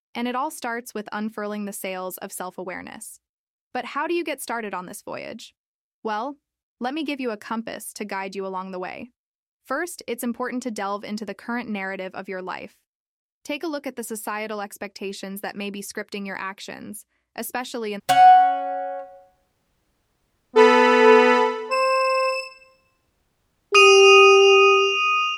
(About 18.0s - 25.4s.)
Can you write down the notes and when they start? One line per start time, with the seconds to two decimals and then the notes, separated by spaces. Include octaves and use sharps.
18.09 C#4 F#5
20.56 B3 A4 B5
21.71 C5 E7
23.75 G4 D#6 D#7 F7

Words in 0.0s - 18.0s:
And it all starts with unfurling the sails of self awareness. But how do you get started on this voyage? Well, let me give you a compass to guide you along the way. First, it's important to delve into the current narrative of your life. Take a look at the societal expectations that may be scripting your actions, especially in